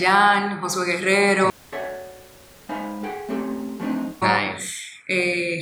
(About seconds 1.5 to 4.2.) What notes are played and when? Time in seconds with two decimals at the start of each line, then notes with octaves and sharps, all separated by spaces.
1.72 F#4 A4 C#5 D5 E5 F#5
2.69 G#3 D#4 C5 E5 F5 B5
3.03 G#4 A4 F#5 G5
3.29 A3 C4 C#4 G4 A4
3.80 F3 A3 C4 D4 D#4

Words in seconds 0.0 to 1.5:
Jan, Josué Guerrero.